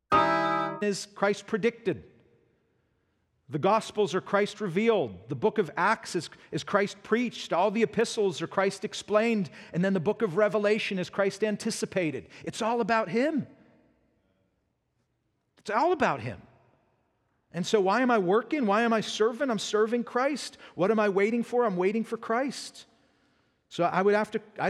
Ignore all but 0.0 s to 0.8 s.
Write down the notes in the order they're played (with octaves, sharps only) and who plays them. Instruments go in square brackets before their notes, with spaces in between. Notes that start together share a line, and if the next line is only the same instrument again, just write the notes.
[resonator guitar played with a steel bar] D#3 G3 A#5 [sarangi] E4 [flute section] G#5 E6 G6 [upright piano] D#6